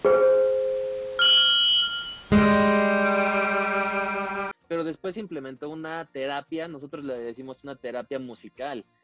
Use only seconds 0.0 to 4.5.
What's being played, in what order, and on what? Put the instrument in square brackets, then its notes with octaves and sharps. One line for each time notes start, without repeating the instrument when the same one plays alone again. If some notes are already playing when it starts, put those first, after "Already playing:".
[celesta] G#4 C5
[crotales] F6 F#7
[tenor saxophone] G3 [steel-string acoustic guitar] G#3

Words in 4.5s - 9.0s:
pero después implementó una terapia, nosotros le decimos una terapia musical.